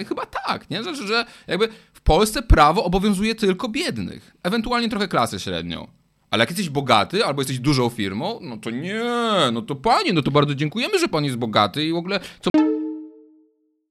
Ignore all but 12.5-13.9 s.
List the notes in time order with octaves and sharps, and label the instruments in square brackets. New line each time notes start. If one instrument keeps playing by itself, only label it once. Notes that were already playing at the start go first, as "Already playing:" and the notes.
[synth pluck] D#4 A4